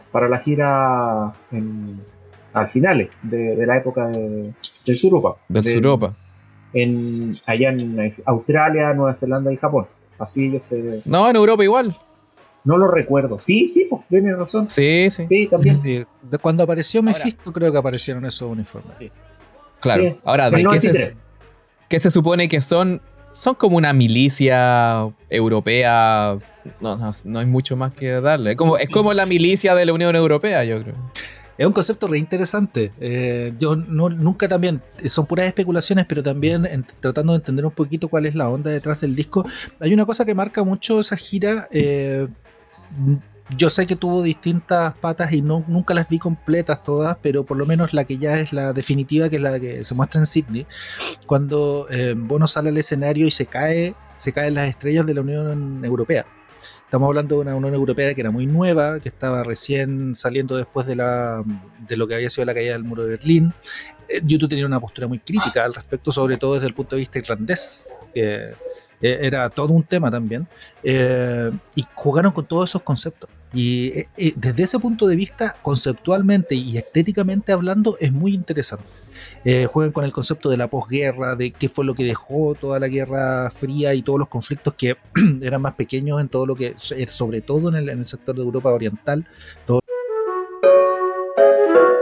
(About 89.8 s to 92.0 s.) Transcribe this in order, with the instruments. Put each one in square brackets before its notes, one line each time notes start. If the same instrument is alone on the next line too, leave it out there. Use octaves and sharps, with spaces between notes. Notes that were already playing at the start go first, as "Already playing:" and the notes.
[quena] B4
A4
F#4
[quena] F#4 [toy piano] A4 C#5
[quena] G#4 [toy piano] C#5 E5
[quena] G#4
E4
[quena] F#4 [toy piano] B4 D#5